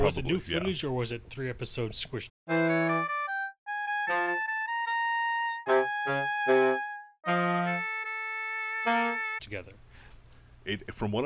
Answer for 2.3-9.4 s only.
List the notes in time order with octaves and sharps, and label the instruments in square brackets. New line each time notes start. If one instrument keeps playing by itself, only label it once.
[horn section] E3 [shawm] C5
[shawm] C#5
D5
D5
G5
G#5
G#5
[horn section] F3 [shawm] A5
[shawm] A5
A5
A#5
A#5
[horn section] C3 [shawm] G#5
[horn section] C#3
C3
[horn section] F3 [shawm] D#5
[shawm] A4
A4
[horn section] A#3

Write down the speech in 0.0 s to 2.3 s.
was it new Probably, yeah. footage or was it three episodes squished